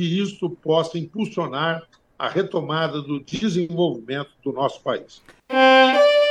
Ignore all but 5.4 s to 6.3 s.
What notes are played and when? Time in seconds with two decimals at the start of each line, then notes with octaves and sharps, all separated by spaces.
5.52 C4
5.95 D5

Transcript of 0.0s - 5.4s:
isso possa impulsionar a retomada do desenvolvimento do nosso país.